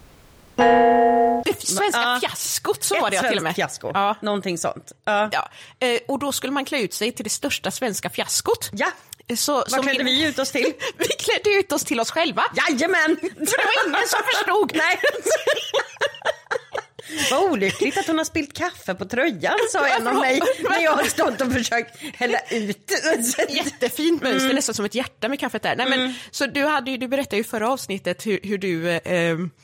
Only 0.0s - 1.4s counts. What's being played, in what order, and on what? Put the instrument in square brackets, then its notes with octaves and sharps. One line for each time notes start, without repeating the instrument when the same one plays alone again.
[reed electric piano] B3 B4 G#5 [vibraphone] A#4 F5